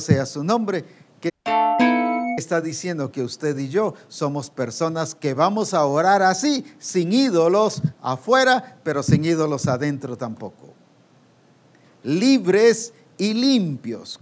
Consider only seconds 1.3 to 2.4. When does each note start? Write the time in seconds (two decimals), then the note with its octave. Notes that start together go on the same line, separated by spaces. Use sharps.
1.46 A3 D4 A4 F5
1.79 B3 D#4 E4 A4 C#7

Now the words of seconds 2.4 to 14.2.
está diciendo? Que usted y yo somos personas que vamos a orar así, sin ídolos afuera, pero sin ídolos adentro tampoco. Libres y limpios,